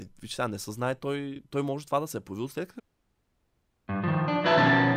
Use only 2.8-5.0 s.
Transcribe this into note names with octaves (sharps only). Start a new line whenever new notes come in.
G2
D#3 F3
D4
F#3 F4 B4 E5 G5 A5
B2 D#3 F3 C#4 A5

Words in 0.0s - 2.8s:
виж сега, не се знае, той, той може това да се е появил след като